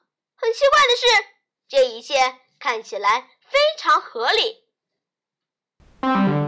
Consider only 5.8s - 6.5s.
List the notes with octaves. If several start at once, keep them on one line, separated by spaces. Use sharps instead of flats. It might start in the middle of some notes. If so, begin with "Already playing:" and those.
C4
G3
D3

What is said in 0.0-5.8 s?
很奇怪的是，这一切看起来非常合理。